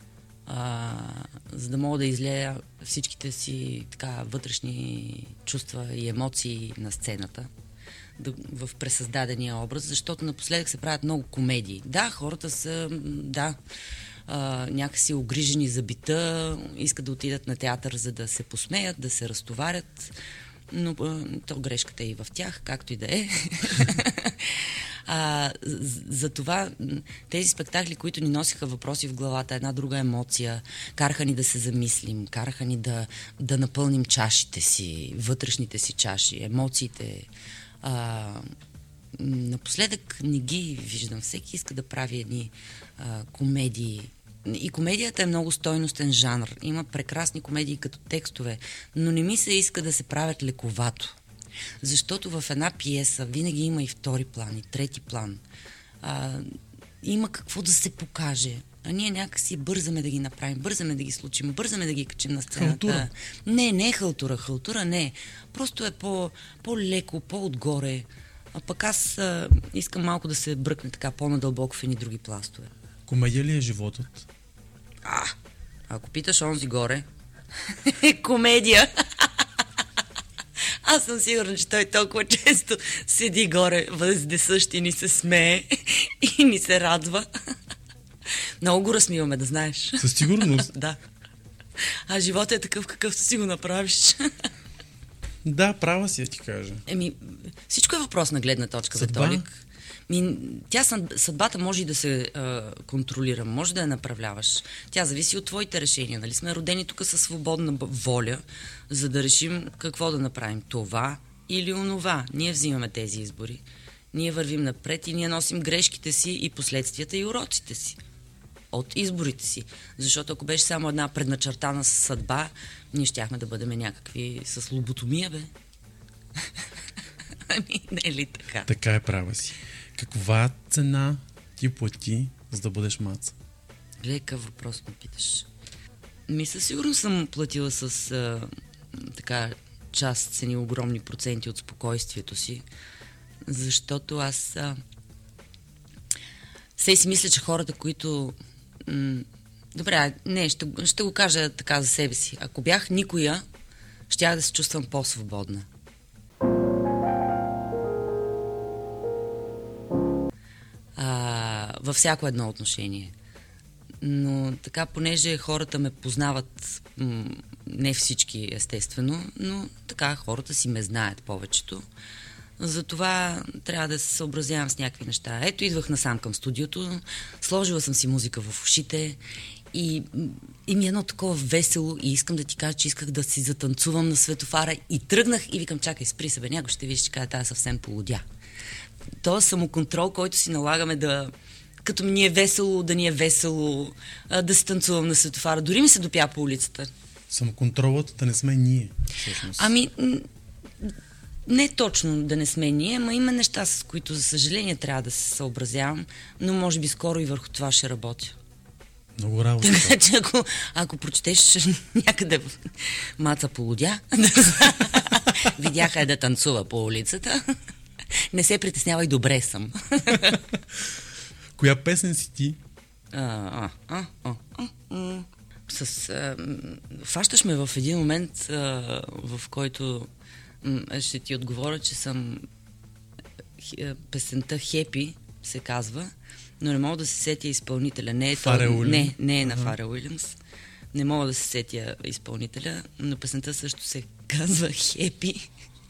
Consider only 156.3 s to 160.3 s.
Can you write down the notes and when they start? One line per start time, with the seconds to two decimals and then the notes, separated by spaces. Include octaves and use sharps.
156.41 C2 A#2 F3 C5
156.63 C#5
156.85 G#5
157.02 F5
157.07 G5
157.21 G5
157.28 F5
157.72 A#4
157.84 G#4
158.07 G#4
159.03 A#4
159.90 C#2 C#3 F3 C5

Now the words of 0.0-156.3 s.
а, за да мога да излея всичките си така вътрешни чувства и емоции на сцената да, в пресъздадения образ, защото напоследък се правят много комедии. Да, хората са, да, а, някакси огрижени за бита, искат да отидат на театър, за да се посмеят, да се разтоварят, но а, то грешката е и в тях, както и да е. А, за това тези спектакли, които ни носиха въпроси в главата, една друга емоция, караха ни да се замислим, караха ни да, да напълним чашите си, вътрешните си чаши, емоциите. А, напоследък не ги виждам. Всеки иска да прави едни а, комедии. И комедията е много стойностен жанр. Има прекрасни комедии като текстове, но не ми се иска да се правят лековато. Защото в една пиеса винаги има и втори план, и трети план. А, има какво да се покаже. А ние някакси бързаме да ги направим, бързаме да ги случим, бързаме да ги качим на сцената. Халтура. Не, не е халтура. Халтура не е. Просто е по, по-леко, по-отгоре. А пък аз а, искам малко да се бръкне така по-надълбоко в едни други пластове. Комедия ли е животът? А, ако питаш онзи горе, комедия. Аз съм сигурна, че той толкова често седи горе, въздесъщ и ни се смее и ни се радва. Много го разсмиваме, да знаеш. Със сигурност. Да. А живота е такъв, какъвто си го направиш. да, права си, да ти кажа. Еми, всичко е въпрос на гледна точка, Съдба? Толик. Ми, тя съд- съдбата може и да се а, контролира, може да я направляваш. Тя зависи от твоите решения. Нали сме родени тук със свободна воля, за да решим какво да направим. Това или онова. Ние взимаме тези избори. Ние вървим напред и ние носим грешките си и последствията и уроците си от изборите си. Защото ако беше само една предначертана съдба, ние щяхме да бъдем някакви с лоботомия, бе. ами, не е ли така? Така е права си. Каква цена ти плати, за да бъдеш маца? Лека въпрос ме питаш. Ми със сигурност съм платила с а, така част цени огромни проценти от спокойствието си, защото аз а, все си мисля, че хората, които... М- добре, не, ще, ще го кажа така за себе си. Ако бях никоя, щях да се чувствам по-свободна.